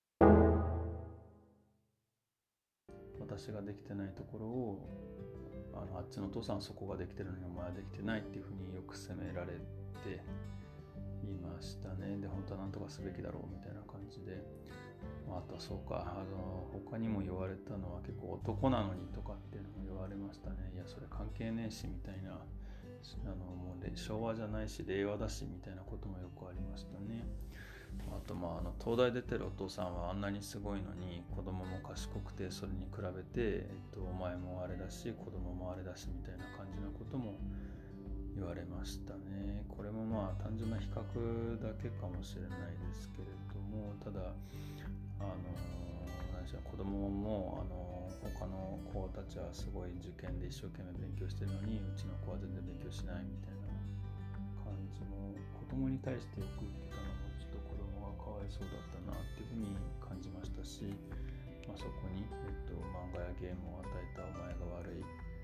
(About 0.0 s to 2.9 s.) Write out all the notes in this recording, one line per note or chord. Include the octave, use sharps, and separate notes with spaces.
E2 A2 C3 G#3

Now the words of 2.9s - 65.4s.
私ができてないところをあのあっちのお父さんはそこができてるのにお前はできてないっていうふうによく責められていましたね。で本当は何とかすべきだろうみたいな感じで、まあ、とはそうか。あの他にも言われたのは結構男なのにとかっていうのも言われましたね。いやそれ関係ねえしみたいな。あのもう昭和じゃないし令和だしみたいなこともよくありましたね。あとまああの東大出てるお父さんはあんなにすごいのに子供も賢くてそれに比べて、えっと、お前もあれだし子供もあれだしみたいな感じのことも言われましたね。これもまあ単純な比較だけかもしれないですけれどもただあの何でしょう子供もあの他の子たちはすごい受験で一生懸命勉強してるのにうちの子は全然勉強しないみたいな感じも子供に対してよく言ってたのもかいそうだったなっていうふうに感じましたし、まあ、そこに、えっと、漫画やゲームを与えたお前が悪い